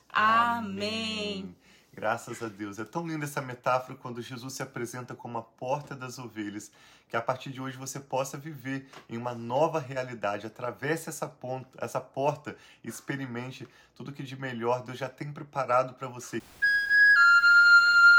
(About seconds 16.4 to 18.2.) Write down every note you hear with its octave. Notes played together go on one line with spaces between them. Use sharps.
G#6
G#6
F6
F6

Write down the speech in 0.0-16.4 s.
Amém. Graças a Deus. É tão linda essa metáfora quando Jesus se apresenta como a porta das ovelhas, que a partir de hoje você possa viver em uma nova realidade. Atravesse essa, ponta, essa porta experimente tudo que de melhor Deus já tem preparado para você.